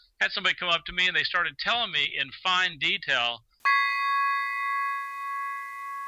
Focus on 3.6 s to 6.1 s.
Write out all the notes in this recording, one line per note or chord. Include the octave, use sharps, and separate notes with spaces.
C#6 G#6 B6 C7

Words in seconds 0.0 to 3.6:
Had somebody come up to me and they started telling me in fine detail